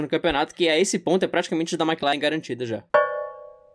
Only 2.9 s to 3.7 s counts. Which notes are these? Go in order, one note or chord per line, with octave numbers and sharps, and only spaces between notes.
B4 C5 D5 D#5 G#5 C#6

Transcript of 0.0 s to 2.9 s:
no campeonato, que a esse ponto é praticamente da McLaren garantida já.